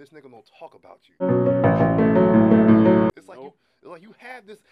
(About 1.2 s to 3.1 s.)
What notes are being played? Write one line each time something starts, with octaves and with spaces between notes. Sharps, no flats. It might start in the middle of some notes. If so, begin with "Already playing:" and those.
Already playing: F#3 C#4
B2
C#4
A1
A1
A3
F#3
A2
A3
A2
F#3